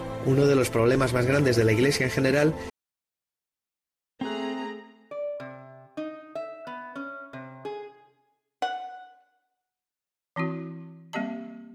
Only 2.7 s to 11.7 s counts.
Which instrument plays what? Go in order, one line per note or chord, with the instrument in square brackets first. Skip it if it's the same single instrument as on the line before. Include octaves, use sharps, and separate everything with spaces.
[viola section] A3 G#4 A#5 [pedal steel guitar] C4 F#6
[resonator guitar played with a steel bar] D5
C3
D#4
E5
B3
C#4
C3
G#4
[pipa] F#5
[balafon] E3 C4 E4 F#4
G3 A#3 C4 G4 D#5 A5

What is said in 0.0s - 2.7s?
Uno de los problemas más grandes de la Iglesia en general